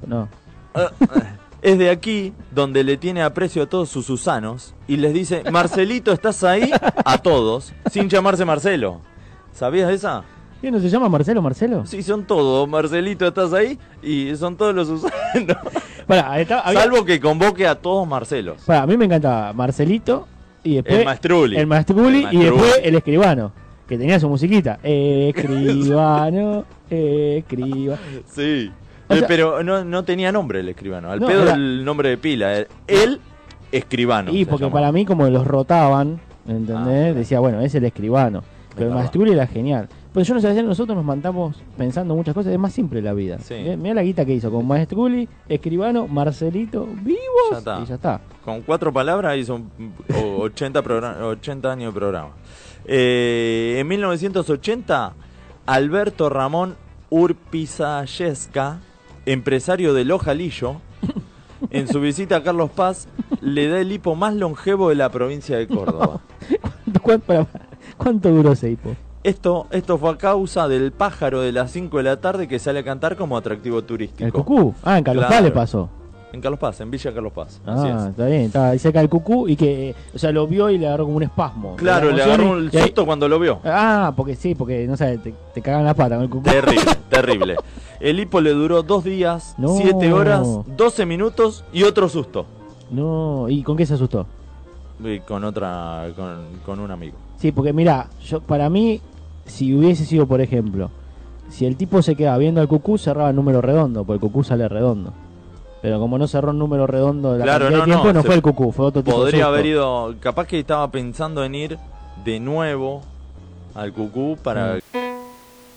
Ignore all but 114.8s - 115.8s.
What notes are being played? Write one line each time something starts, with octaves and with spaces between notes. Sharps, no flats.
B3